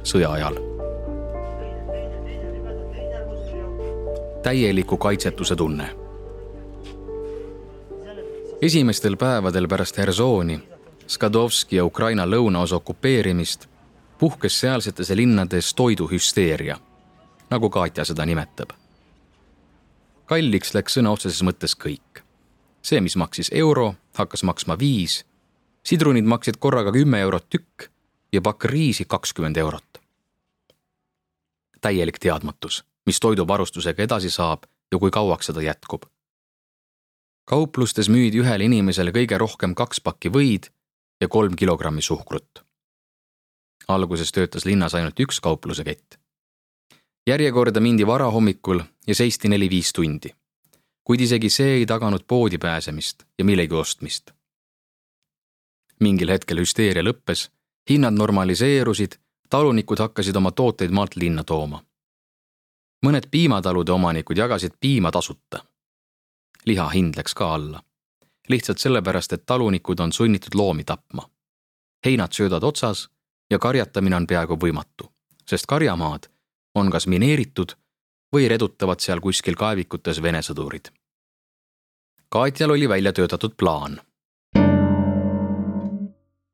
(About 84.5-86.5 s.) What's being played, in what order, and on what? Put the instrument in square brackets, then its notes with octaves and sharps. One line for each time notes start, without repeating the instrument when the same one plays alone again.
[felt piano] F#1 D4 [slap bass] G3 G#3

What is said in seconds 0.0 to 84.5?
sõja ajal. täieliku kaitsetuse tunne. esimestel päevadel pärast Hersoni, Skadovski ja Ukraina lõunaosa okupeerimist puhkes sealsetes linnades toiduhüsteeria nagu Katja seda nimetab. kalliks läks sõna otseses mõttes kõik. see, mis maksis euro, hakkas maksma viis, sidrunid maksid korraga kümme eurot tükk ja pakk riisi kakskümmend eurot. täielik teadmatus, mis toiduvarustusega edasi saab ja kui kauaks seda jätkub. kauplustes müüdi ühele inimesele kõige rohkem kaks pakki võid ja kolm kilogrammi suhkrut. alguses töötas linnas ainult üks kaupluse kett järjekorda mindi varahommikul ja seisti neli-viis tundi. kuid isegi see ei taganud poodi pääsemist ja millegi ostmist. mingil hetkel hüsteeria lõppes, hinnad normaliseerusid, talunikud hakkasid oma tooteid maalt linna tooma. mõned piimatalude omanikud jagasid piima tasuta. liha hind läks ka alla. lihtsalt sellepärast, et talunikud on sunnitud loomi tapma. heinad söödavad otsas ja karjatamine on peaaegu võimatu, sest karjamaad on kas mineeritud või redutavad seal kuskil kaevikutes Vene sõdurid. Katjal oli välja töötatud plaan.